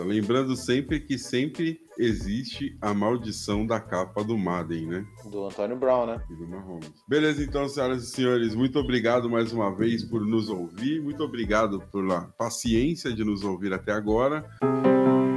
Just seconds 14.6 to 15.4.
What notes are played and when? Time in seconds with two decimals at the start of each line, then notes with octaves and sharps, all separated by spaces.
14.62 C3 G#4
14.84 G3 C4
15.06 C3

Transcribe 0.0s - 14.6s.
Lembrando sempre que sempre existe a maldição da capa do Madden, né? Do Antônio Brown, né? E do Mahomes. Beleza, então, senhoras e senhores, muito obrigado mais uma vez por nos ouvir, muito obrigado pela paciência de nos ouvir até agora.